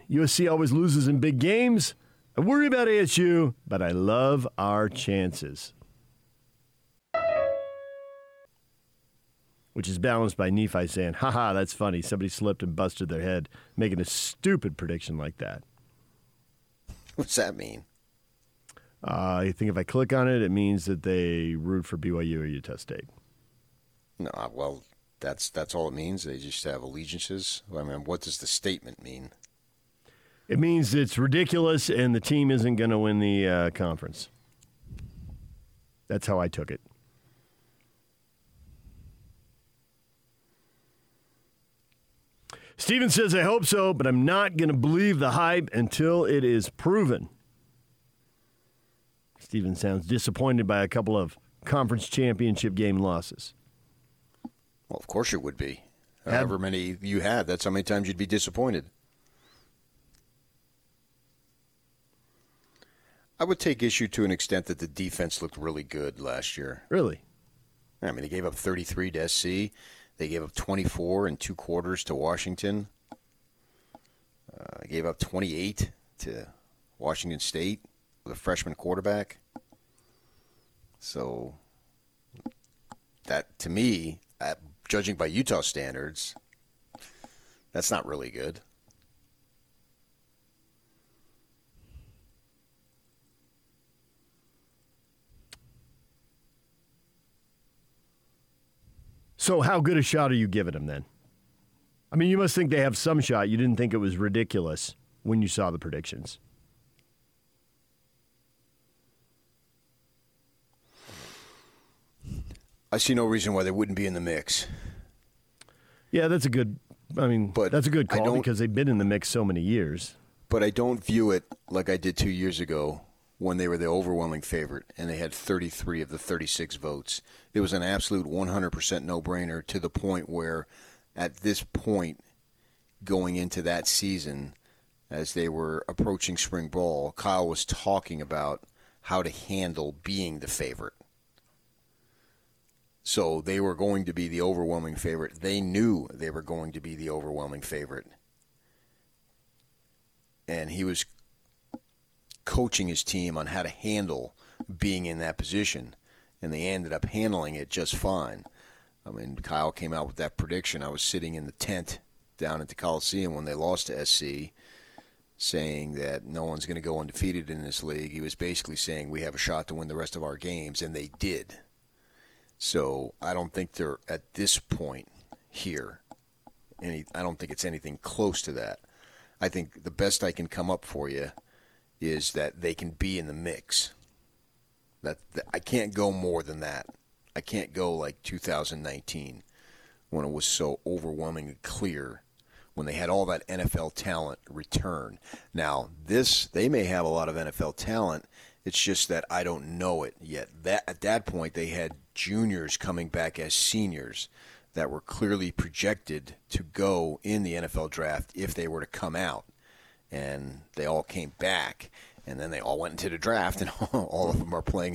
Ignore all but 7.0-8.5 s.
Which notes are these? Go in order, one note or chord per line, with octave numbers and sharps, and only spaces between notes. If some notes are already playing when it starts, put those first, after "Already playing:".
E5
D#5
C#5